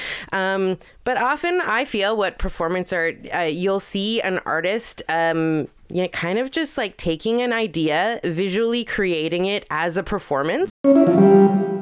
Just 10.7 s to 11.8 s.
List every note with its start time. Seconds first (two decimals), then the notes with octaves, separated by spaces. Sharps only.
10.84 C#4
10.96 E4
11.07 F3
11.18 G3